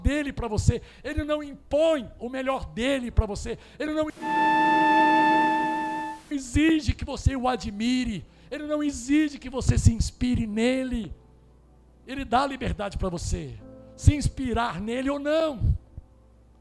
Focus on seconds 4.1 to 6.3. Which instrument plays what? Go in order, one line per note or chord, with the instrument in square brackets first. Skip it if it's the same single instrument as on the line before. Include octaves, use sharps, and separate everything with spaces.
[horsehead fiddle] D#4 A5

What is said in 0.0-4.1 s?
dele para você. Ele não impõe o melhor dele para você. Ele não